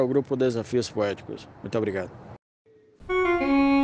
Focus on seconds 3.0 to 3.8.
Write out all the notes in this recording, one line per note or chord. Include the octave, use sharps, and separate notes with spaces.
F#4
F4
C#4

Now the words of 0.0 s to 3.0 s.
o grupo Desafios Poéticos. Muito obrigado.